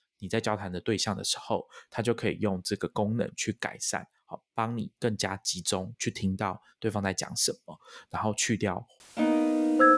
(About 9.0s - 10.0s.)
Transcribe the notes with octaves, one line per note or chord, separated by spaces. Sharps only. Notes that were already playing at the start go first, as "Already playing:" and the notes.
A#3 B3 D#4
C5 E6 G#6